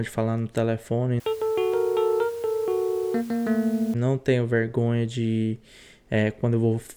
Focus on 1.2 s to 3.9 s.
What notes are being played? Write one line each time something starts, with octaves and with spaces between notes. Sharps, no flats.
A4
A4
F#4
A#4
A4
A#4
A4
F#4
A#3
A#3
A3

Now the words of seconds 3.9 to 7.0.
não tenho vergonha de é, quando eu vou